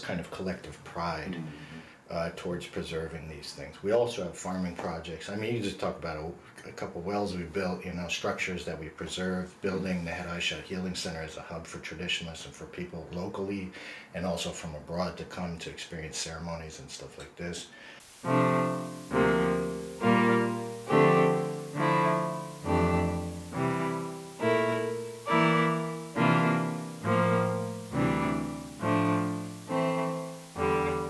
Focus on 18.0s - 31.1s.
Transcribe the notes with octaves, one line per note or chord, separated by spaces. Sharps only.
C3 F3 A3 D4
D2 C3 F3 A#3
A#2 G3 A#3 F4 A#4
D3 F3 A3 C4 G4
D3 F3 A3 E4
F2 E3 A3 D4 G4
C3 E3 G3
A#2 A3 E4 A#4
E3 A#3 E4 A#4 D5
C3 E3 A#3 D4 F4
A2 F3 A#3
D2 C3 E3 G3 D4
A2 F3 A3 D4
E3 A3 C4
E2 D3 G3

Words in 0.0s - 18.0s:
kind of collective pride uh, towards preserving these things. We also have farming projects. I mean, you just talk about a, a couple wells we built, you know, structures that we preserved, building the Head Aisha Healing Center as a hub for traditionalists and for people locally and also from abroad to come to experience ceremonies and stuff like this.